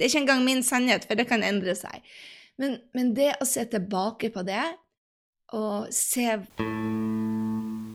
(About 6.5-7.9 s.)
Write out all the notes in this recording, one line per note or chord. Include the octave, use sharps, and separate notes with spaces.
A2